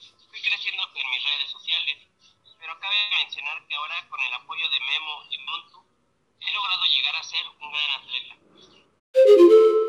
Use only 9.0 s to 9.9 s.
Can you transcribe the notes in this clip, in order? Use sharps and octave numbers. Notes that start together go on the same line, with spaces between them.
C5
G#4
F4
A4